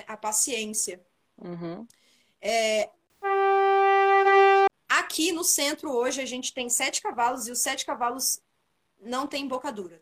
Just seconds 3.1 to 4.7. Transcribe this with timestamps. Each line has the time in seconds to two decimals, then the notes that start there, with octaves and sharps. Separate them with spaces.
3.25 G4
4.25 G4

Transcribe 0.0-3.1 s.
A paciência. Uhum. É,